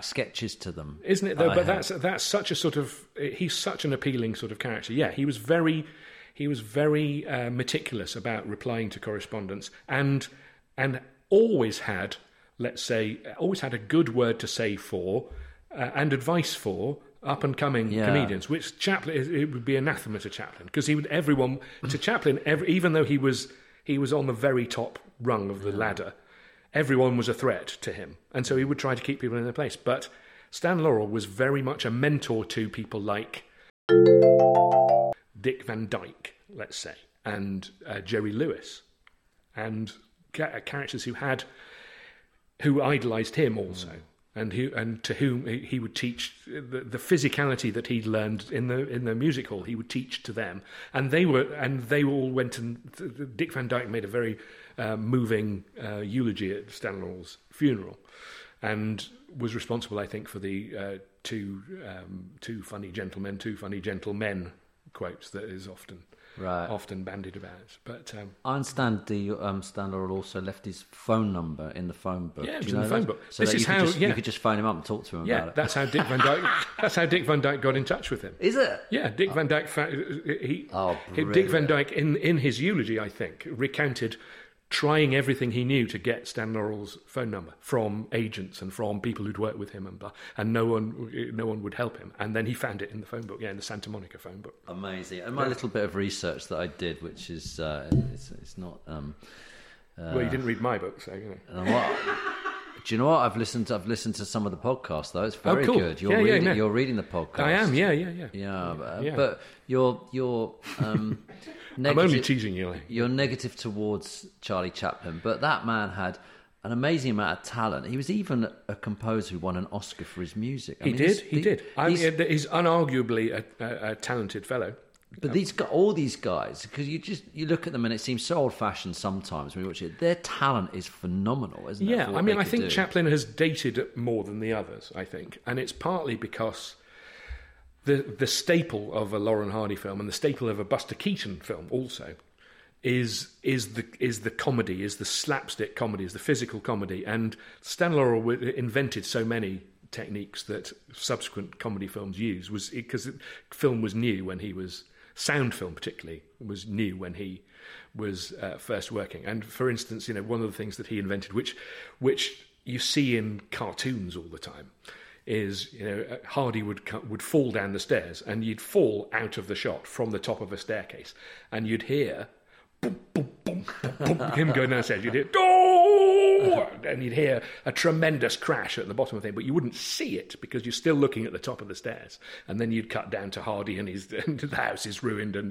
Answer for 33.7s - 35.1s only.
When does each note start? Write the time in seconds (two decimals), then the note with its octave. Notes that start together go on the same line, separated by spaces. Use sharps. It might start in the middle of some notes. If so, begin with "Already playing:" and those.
33.89 C3 G3 F4 A4
34.06 A4 C5
34.22 C5 E5
34.39 E5 G5
34.55 F5 A5
34.72 E5 G5
34.89 D5 F5